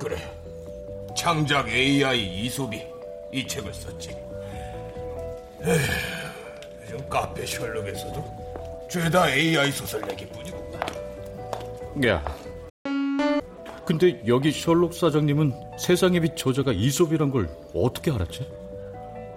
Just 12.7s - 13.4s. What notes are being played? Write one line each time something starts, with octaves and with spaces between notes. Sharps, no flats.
C#4
D4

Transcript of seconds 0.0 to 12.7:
그래. 창작 AI 이솝이 이 책을 썼지. 에휴, 요즘 카페 셜록에서도 죄다 AI 소설 내기뿐이구만. 야,